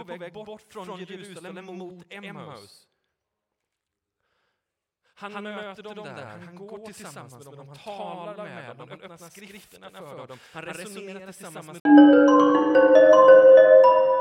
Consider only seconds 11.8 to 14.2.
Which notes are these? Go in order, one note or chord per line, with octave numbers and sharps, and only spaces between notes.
D4
C#5
B4
C6
C#6
D#4
C5
D#5
C6
C5
D#5
B5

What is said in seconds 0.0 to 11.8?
är på väg bort från Jerusalem mot Emmaus. Han, han möter dem där, han går tillsammans med dem, han talar med dem, han öppnar skrifterna för dem, han resonerar tillsammans